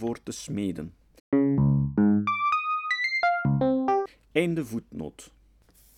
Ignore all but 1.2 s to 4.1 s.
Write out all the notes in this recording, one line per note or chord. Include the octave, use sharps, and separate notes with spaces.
C#3
C#2
G#2
D6
D#6
B6
C7
F5
C#2
C4
G4